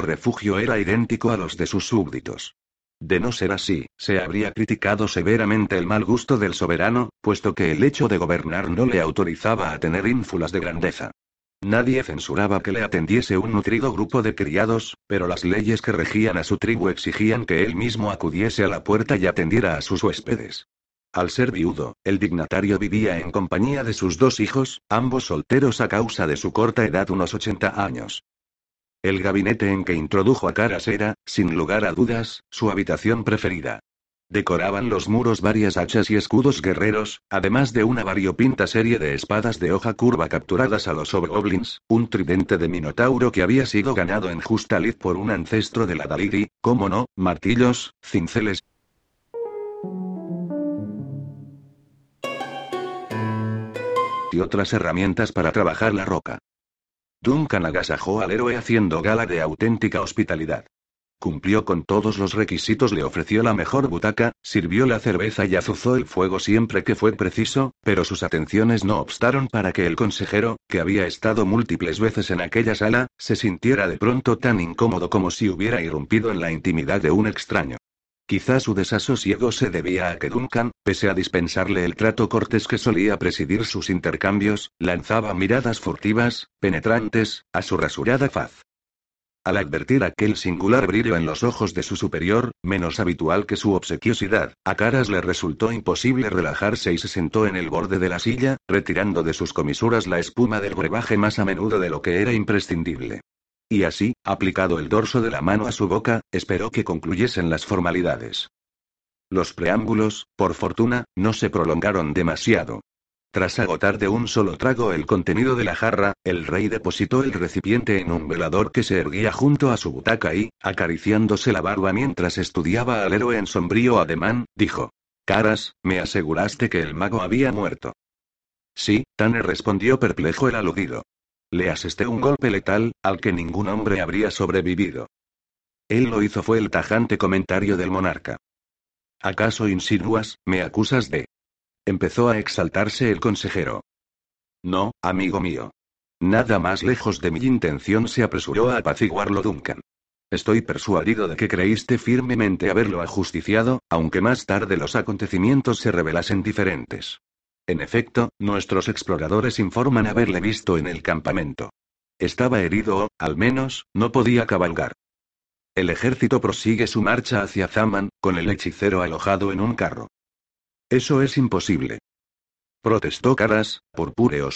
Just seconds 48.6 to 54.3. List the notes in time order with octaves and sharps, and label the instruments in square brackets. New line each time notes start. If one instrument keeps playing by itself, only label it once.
[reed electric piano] A#4
G#4
F#3
E4
F3
D4
G#2
C#3
[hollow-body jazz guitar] C#5
G5
F#4
A2
B4
C6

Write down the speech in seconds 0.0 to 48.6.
refugio era idéntico a los de sus súbditos. De no ser así, se habría criticado severamente el mal gusto del soberano, puesto que el hecho de gobernar no le autorizaba a tener ínfulas de grandeza. Nadie censuraba que le atendiese un nutrido grupo de criados, pero las leyes que regían a su tribu exigían que él mismo acudiese a la puerta y atendiera a sus huéspedes. Al ser viudo, el dignatario vivía en compañía de sus dos hijos, ambos solteros a causa de su corta edad, unos 80 años. El gabinete en que introdujo a Caras era, sin lugar a dudas, su habitación preferida. Decoraban los muros varias hachas y escudos guerreros, además de una variopinta serie de espadas de hoja curva capturadas a los hobgoblins, un tridente de minotauro que había sido ganado en justa lid por un ancestro de la Daliri, como no, martillos, cinceles